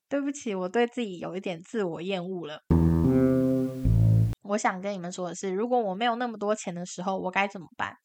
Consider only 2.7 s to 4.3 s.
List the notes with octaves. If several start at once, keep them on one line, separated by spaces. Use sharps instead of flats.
E2
C3
A1